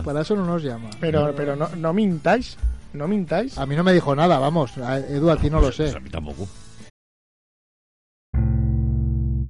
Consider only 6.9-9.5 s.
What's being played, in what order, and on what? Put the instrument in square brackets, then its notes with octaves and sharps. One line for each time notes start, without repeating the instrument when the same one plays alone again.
[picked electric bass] C2 A2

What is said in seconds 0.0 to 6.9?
Para eso no nos llama. Pero, pero no, no mintáis, no mintáis. A mí no me dijo nada, vamos. a- Edu, a ti no lo Pues sé. a mí tampoco.